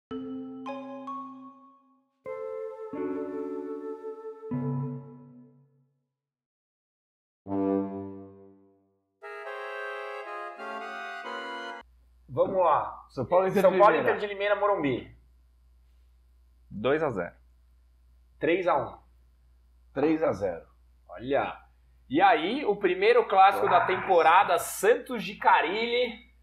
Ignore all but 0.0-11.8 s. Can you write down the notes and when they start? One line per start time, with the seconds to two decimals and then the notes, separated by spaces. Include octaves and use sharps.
0.11 C4 A4
0.66 C#5 G#5 C6
1.07 C#6
2.26 A4 C5
2.93 C#4 D4 F#4
4.51 C#3 B3
7.47 G2
9.23 G#4 A#4 E5
9.45 G#4 C5 C#5 E5 G5
10.26 F4 G#4 D#5
10.58 A3 C#4 G4 F5 F6
10.80 G4 F5 F#5 D#6
11.25 A#3 C#4 F4 B4 B5 C6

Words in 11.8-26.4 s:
Vamos lá. São Paulo Inter São de Paulo Limeira. Inter de Limeira, Morumbi. 2x0. 3x1. 3 a 0 Olha. E aí, o primeiro clássico da temporada, Santos de Carilli,